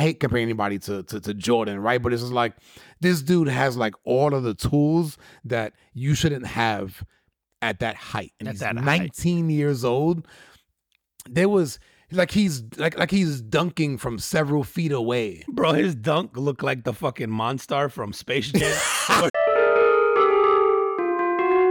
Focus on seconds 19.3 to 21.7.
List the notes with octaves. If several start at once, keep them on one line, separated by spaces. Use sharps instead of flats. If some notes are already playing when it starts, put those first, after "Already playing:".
D5 E5
A4
G#4 A#4
G#4 A#4
G4 A4
G#4
G4
F4
F4
F#4
F#4